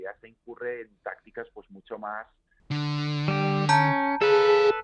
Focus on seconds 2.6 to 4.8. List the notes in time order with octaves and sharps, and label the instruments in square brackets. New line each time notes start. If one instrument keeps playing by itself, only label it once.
[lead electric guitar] D3
[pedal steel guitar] G3 G4
[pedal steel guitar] C#4 [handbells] A5 A#5 G6
[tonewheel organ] G#4 [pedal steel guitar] A4 B4 [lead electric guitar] C#5 F5